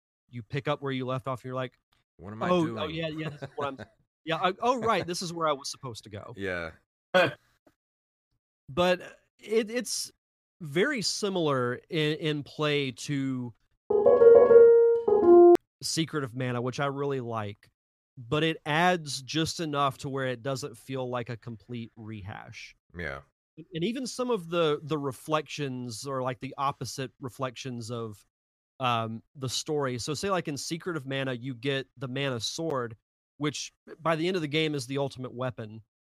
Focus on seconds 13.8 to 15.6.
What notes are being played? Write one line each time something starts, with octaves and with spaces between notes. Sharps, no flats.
G#4
C#5
A#4
C#5
A#4
G#4
F4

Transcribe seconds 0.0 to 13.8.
you pick up where you left off and you're like what am I oh, oh doing? oh yeah yeah this is what I'm yeah I, oh right this is where I was supposed to go. Yeah, but it, it's very similar in, in play to